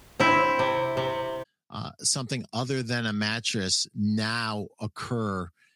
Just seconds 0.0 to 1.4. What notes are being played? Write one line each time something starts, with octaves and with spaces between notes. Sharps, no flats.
C4 E4
C3
C3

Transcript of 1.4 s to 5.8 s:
uh, something other than a mattress now occur